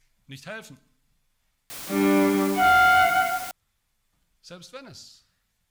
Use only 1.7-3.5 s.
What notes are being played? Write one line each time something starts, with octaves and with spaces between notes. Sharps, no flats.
G3 D4
F5 F#5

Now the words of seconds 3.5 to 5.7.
Selbst wenn es